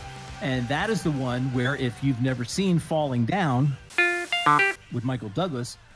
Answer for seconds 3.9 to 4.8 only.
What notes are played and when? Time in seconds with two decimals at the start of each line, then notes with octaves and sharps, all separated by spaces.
3.98 F4
4.32 F5
4.46 D3
4.59 G4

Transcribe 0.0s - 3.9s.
And that is the one where if you've never seen Falling Down